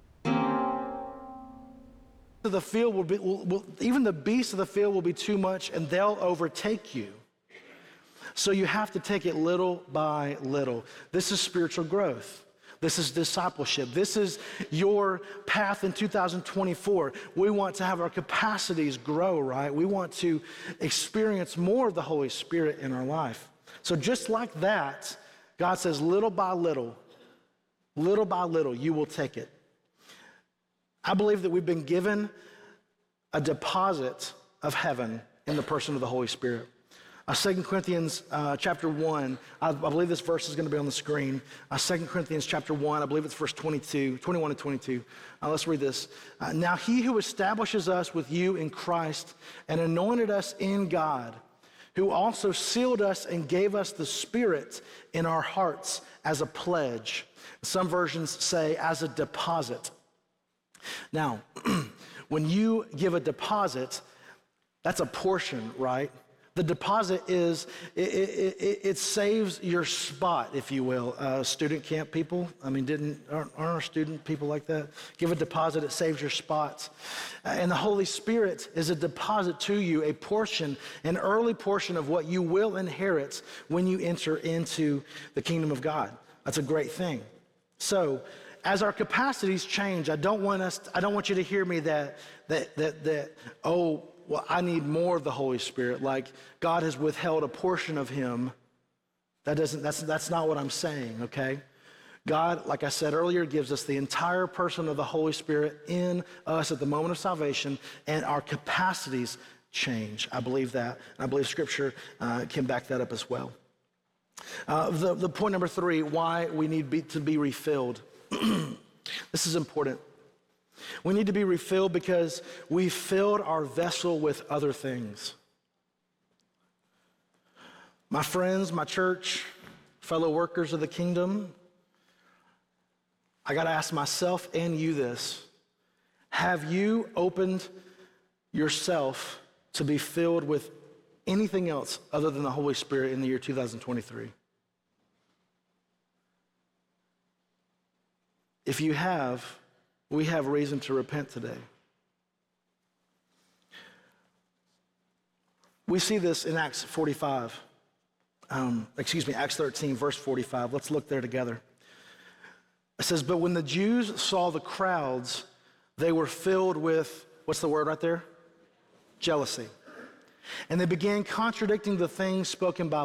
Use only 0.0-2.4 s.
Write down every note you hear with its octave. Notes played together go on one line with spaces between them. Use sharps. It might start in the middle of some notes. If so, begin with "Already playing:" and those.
A#3 C4 C#4 G4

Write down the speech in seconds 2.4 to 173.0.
of the field will be, will, will, even the beasts of the field will be too much and they'll overtake you. So you have to take it little by little. This is spiritual growth. This is discipleship. This is your path in 2024. We want to have our capacities grow, right? We want to experience more of the Holy Spirit in our life. So, just like that, God says, little by little, little by little, you will take it. I believe that we've been given a deposit of heaven in the person of the Holy Spirit. Uh, 2 Corinthians uh, chapter 1, I, I, believe this verse is going to be on the screen. Uh, 2 Corinthians chapter 1, I believe it's verse 22, 21 and 22. Uh, let's read this. Uh, now he who establishes us with you in Christ and anointed us in God, who also sealed us and gave us the Spirit in our hearts as a pledge. Some versions say as a deposit. Now, when you give a deposit, that's a portion, right? The deposit is, it, it, it, saves your spot, if you will. Uh, student camp people, I mean, didn't, aren't, aren't our student people like that? Give a deposit, it saves your spots. And the Holy Spirit is a deposit to you, a portion, an early portion of what you will inherit when you enter into the kingdom of God. That's a great thing. So, as our capacities change, I don't want us, I don't want you to hear me that, that, that, that, oh, well, I need more of the Holy Spirit. Like God has withheld a portion of him. That doesn't, that's, that's not what I'm saying, okay? God, like I said earlier, gives us the entire person of the Holy Spirit in us at the moment of salvation, and our capacities change. I believe that. And I believe Scripture uh, can back that up as well. Uh, the, the point number three why we need be, to be refilled. this is important. We need to be refilled because we filled our vessel with other things. My friends, my church, fellow workers of the kingdom, I got to ask myself and you this Have you opened yourself to be filled with anything else other than the Holy Spirit in the year 2023? If you have, we have reason to repent today. We see this in Acts 45. Um, excuse me, Acts 13, verse 45. Let's look there together. It says, But when the Jews saw the crowds, they were filled with, what's the word right there? Jealousy. And they began contradicting the things spoken by